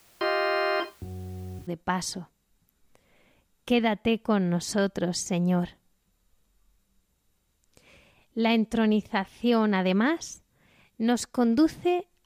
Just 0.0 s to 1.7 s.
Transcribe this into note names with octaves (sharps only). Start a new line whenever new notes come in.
F4 G4 D#5 C6
F#2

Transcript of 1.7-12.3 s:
de paso. Quédate con nosotros, Señor. La entronización, además, nos conduce